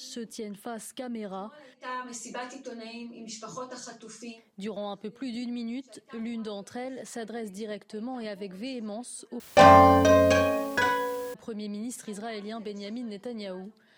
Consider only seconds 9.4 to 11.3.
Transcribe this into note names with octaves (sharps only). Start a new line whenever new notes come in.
F#2 A3 C4 D5 G5 C6
C5 D#5
C#5 G5 G#5
B4 F#5 G#6